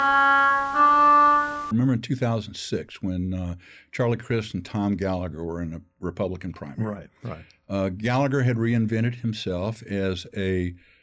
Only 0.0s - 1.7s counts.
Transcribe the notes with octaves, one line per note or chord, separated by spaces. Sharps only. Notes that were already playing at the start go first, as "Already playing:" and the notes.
Already playing: C#4
D4